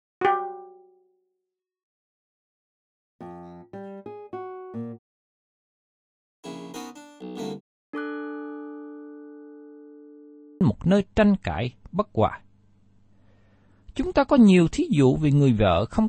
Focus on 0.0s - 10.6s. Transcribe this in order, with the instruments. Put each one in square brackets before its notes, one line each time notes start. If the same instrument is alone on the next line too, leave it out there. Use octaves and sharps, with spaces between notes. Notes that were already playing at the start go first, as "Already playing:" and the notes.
[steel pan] F#4 G4
[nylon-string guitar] F2
G3
G#4
F#4
A#2
[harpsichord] A#1 C#3 E4
B3 C#4 D#4 F#4 A#4 C5
D4
B1
C2 B2 D3 A3 A#3
[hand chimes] D4 A4 D6 F#6